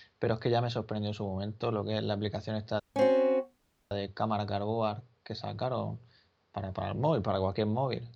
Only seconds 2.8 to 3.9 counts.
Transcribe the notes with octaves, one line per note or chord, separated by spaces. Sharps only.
C4 C#4 F#4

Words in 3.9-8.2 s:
de cámara Carboard que sacaron para, para el móvil, para cualquier móvil.